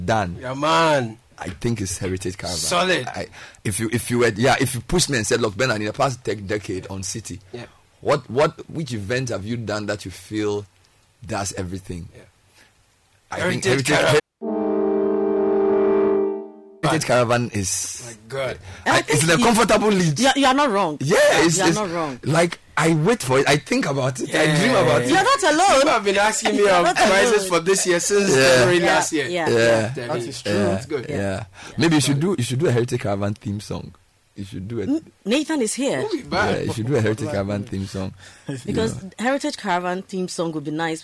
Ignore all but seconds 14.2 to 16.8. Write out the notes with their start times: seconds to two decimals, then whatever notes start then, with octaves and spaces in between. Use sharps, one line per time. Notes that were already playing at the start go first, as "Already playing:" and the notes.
14.44 G#3 A3 D#4 G4